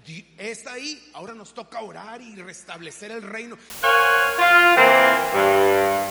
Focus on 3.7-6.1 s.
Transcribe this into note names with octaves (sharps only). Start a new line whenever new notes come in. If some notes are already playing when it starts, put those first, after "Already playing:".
A#4 C5 C#5 F5 F#5 G#5
F4
E3 A#3 C4
G2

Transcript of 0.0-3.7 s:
Está ahí, ahora nos toca orar y restablecer el reino.